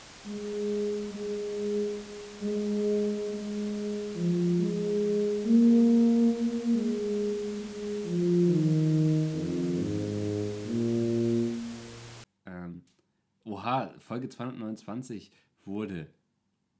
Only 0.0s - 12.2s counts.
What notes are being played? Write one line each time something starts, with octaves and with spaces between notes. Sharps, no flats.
G#3
G#3
G#3
G#3
F3
G#3
A#3
G#3
G#3
F3
D#3
F2
G#2
A#2